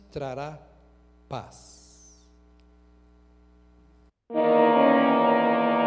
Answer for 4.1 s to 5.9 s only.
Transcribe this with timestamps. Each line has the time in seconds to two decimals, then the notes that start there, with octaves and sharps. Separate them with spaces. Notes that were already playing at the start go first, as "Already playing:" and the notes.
4.32 E2 D#3 A#3 D#4
4.74 C#4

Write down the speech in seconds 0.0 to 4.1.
trará paz.